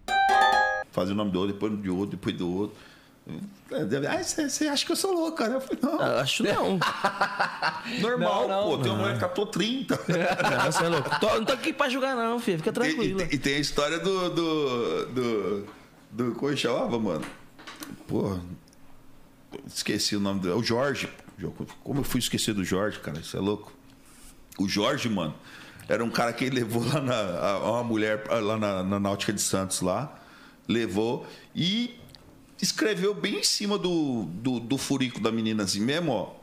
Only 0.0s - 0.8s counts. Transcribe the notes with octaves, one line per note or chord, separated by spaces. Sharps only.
G5
G4 C5 D#5 G#5
A5
G#5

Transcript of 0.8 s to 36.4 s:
Fazia o nome do outro, depois de outro, depois do outro. Ai, você acha que eu sou louco, cara? Eu falei, não, Ah, Acho não. normal, não, não, pô, tem uma mulher que tatuou 30. Não, você é louco. Tô- não tô aqui pra julgar, não, filho. Fica E, e tranquilo. tem- e tem a história do. do. do. do chamava, mano? Porra. Esqueci o nome do. O Jorge. Como eu fui esquecer do Jorge, cara? Isso é louco. O Jorge, mano, era um cara que ele levou lá na. a- uma mulher lá na, na Náutica de Santos lá. Levou e escreveu bem em cima do, do, do furico da menina assim mesmo, ó.